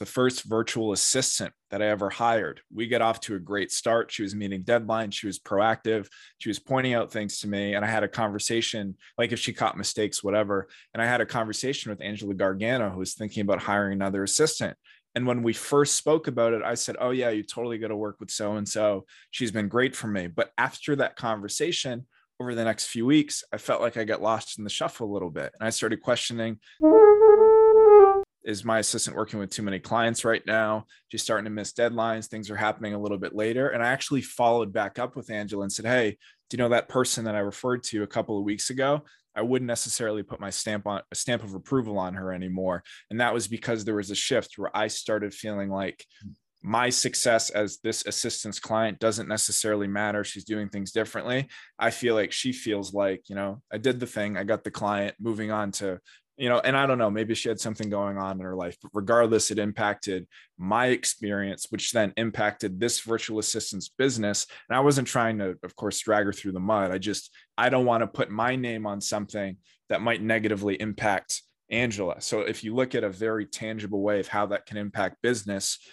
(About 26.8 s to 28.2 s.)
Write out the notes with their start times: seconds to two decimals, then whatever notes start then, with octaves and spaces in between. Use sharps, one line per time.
26.82 D#4
26.92 A4
27.03 G#4
27.20 A4
27.28 G#4
27.36 A4
27.74 A4
27.86 G#4
27.99 G4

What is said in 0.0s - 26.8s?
The first virtual assistant that I ever hired, we got off to a great start. She was meeting deadlines, she was proactive, she was pointing out things to me. And I had a conversation, like if she caught mistakes, whatever. And I had a conversation with Angela Gargano, who was thinking about hiring another assistant. And when we first spoke about it, I said, Oh, yeah, you totally got to work with so and so. She's been great for me. But after that conversation, over the next few weeks, I felt like I got lost in the shuffle a little bit. And I started questioning